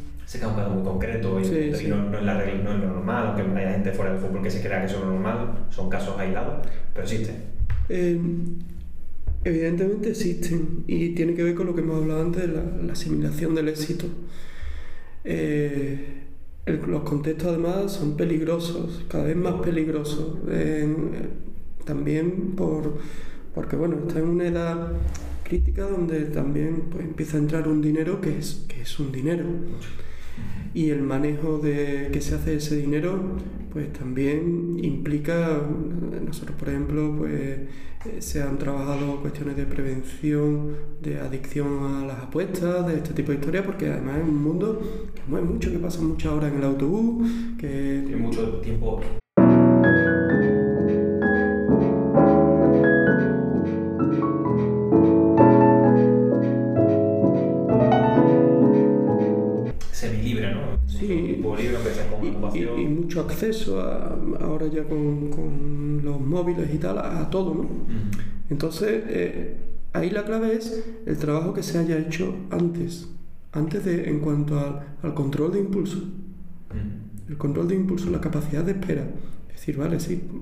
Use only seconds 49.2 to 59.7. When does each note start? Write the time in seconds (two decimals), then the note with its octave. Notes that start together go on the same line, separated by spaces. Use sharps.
49.37 E2 B2 F#3 C#4 E4
49.84 F#2 E3 B3 G#6
50.07 F#6
50.29 D#2 C#3 G#3 D#4 A6
50.76 F#2 E3 G#3
51.22 D#2 D#3 G#3 B3 G#6
51.68 C#2 C#3 F#3 A3
52.14 D#2 D#3 G#3 C#4 E4
52.61 C#3 G#3 B3 E4
52.84 G#6
53.07 E2 C#3 F#3 A3 F#6
53.53 F#2 E3 A3
53.99 C#3 E3 A3 D#4 E6
54.22 C#6
54.45 E2 B2 G#3 B5
54.92 F#2 E3 A3 E4
55.37 B2 G#3 C#4 E4 A5
55.61 A5
55.84 B2 G#3 B3 G#5
56.30 B2 G#3 C#4 E4
56.76 G#2 E3 G#3 C#4 E4 E5
57.22 C#3 F#3 B3 E4
57.69 C#2 B2 A3 E5
57.80 D#5
57.92 F#5
58.03 A5
58.15 C#3 E3 B3
58.61 C#3 G#3 B3 D#4
59.07 A2 G#3 B3 D#4 G#5
59.54 B2 A3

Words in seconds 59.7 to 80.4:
semilibre ¿no? sí y, y, mucho acceso ahora ya con, con, los móviles y tal a, todo ¿no? entonces eh, Ahí la clave es el trabajo que se haya hecho antes, antes de en cuanto al, control de impulso. Mm. El control de impulso, la capacidad de espera. Es decir, vale, sí,